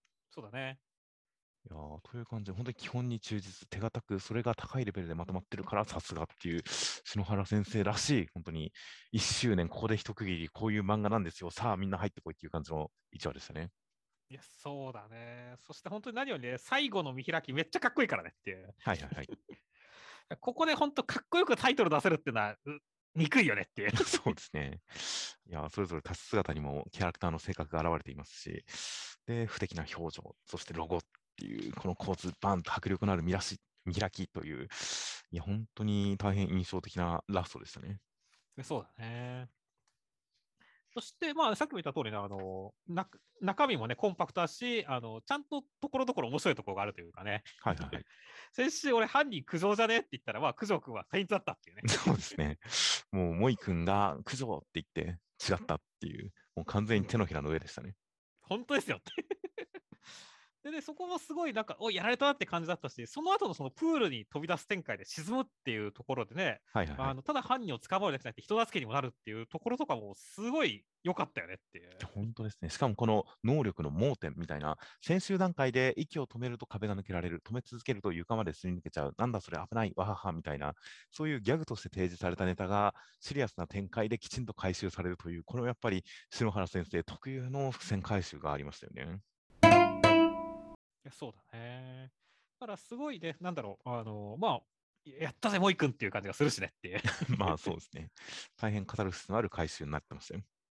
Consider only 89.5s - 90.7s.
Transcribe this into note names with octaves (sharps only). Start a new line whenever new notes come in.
E4
F4
E4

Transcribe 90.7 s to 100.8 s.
いやそうだね。だからすごいね、なんだろう、あのまあ、やったぜ、もういくんっていう感じがするしねっていう。まあそうですね。大変語る必要のある回収になってましたよ。